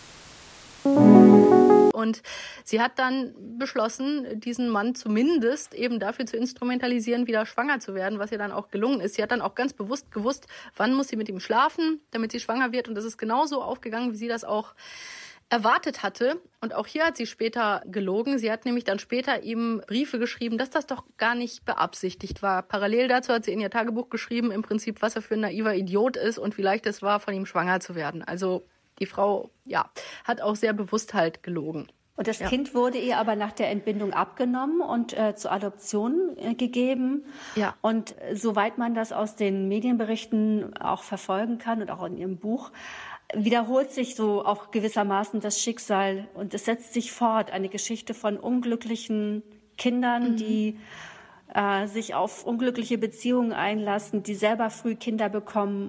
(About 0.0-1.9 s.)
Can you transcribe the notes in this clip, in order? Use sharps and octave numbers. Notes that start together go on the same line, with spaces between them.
C#4
B2 G#3 B3 D4
G#4
F#4
G#4
F#4
G#4